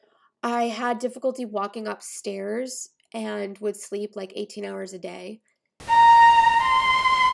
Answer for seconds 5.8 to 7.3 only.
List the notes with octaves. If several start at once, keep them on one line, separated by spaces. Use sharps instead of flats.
A#5
C6